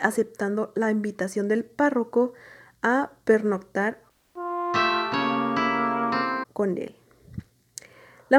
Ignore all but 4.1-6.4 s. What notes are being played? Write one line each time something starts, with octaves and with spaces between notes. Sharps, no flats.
F4
A3 G4 E5
C#3 A#3 C#5
E4
C4